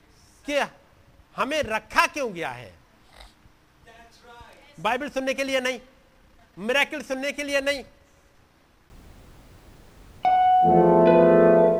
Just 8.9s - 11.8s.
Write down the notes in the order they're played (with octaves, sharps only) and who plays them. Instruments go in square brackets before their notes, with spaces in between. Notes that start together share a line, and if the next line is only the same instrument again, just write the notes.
[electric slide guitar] F#5
[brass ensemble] E2 F3 A3
[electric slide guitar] B4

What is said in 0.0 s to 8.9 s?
कि हमें रखा क्यों गया है। बाइबल सुनने के लिए नहीं मिराकिल सुनने के लिए नहीं